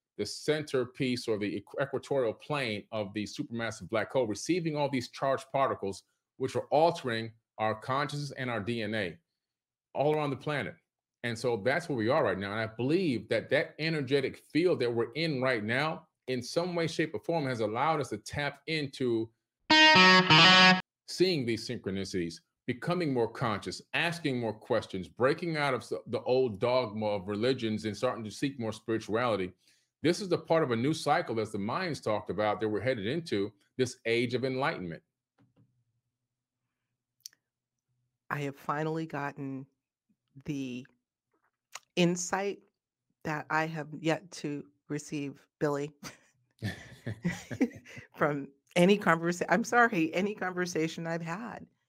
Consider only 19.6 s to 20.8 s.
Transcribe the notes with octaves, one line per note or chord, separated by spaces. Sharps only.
D#4
F#3
D#3
E3
F#3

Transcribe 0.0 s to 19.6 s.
the centerpiece or the equatorial plane of the supermassive black hole, receiving all these charged particles, which are altering our consciousness and our DNA all around the planet. And so that's where we are right now. And I believe that that energetic field that we're in right now, in some way, shape, or form, has allowed us to tap into